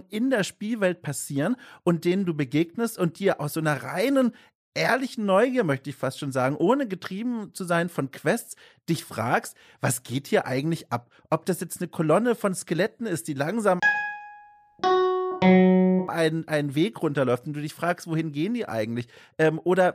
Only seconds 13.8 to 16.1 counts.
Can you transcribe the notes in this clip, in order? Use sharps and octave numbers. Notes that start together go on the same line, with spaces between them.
G#5
F#4
F#3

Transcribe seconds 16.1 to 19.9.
einen, einen Weg runterläuft und du dich fragst, wohin gehen die eigentlich? Ähm, oder